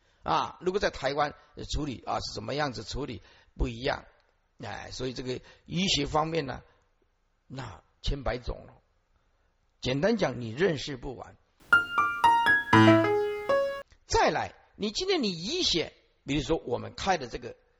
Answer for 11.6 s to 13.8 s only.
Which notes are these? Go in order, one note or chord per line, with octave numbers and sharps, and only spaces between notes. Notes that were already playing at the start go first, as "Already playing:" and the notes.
F6
D6
A#5
G#6
A2
E4
G#4
C#5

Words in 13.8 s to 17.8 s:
再来，你今天你医学，比如说我们开的这个，